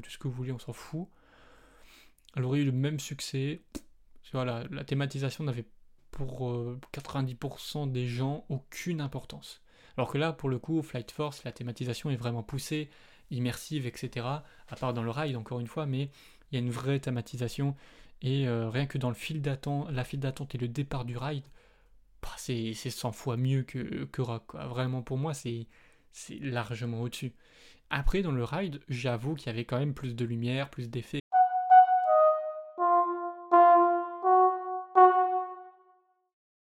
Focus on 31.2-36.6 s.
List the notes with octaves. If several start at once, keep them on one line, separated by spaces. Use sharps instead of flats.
F#5
F#5
D#5
F4
F4
F#4
F#4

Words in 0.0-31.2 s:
tout ce que vous voulez, on s'en fout. Elle aurait eu le même succès. Voilà, la thématisation n'avait pour 90% euh, des gens aucune importance. Alors que là, pour le coup, Flight Force, la thématisation est vraiment poussée, immersive, etc. À part dans le ride, encore une fois, mais il y a une vraie thématisation. Et rien que dans le fil d'attente, la file d'attente et le départ du ride, bah, c'est 100 fois mieux que Rock. Vraiment, pour moi, c'est largement au-dessus. Après, dans le ride, j'avoue qu'il y avait quand même plus de lumière, plus d'effets,